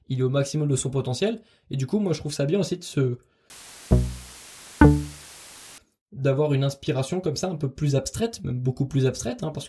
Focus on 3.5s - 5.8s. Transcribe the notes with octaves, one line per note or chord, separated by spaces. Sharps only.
B1 B2
D2 D3 D4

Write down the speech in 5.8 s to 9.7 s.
d'avoir une inspiration comme ça, un peu plus abstraite, même beaucoup plus abstraite, hein, parce